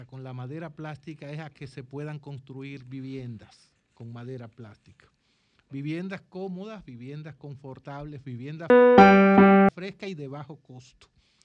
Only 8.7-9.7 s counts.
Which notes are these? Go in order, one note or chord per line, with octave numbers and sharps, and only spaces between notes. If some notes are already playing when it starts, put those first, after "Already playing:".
Already playing: B3
G3 G5
G3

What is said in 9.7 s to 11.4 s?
frescas y de bajo costo.